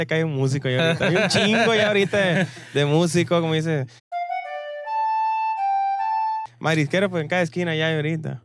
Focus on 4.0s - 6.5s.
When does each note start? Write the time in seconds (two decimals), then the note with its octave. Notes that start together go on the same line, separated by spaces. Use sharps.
4.12 F5
4.29 F#5
4.44 D5
4.86 A5
5.57 G5
5.98 A5